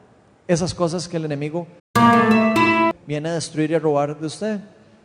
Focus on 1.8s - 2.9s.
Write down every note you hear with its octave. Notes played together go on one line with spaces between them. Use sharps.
A#3
A3
E5
E4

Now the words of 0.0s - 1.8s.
esas cosas que el enemigo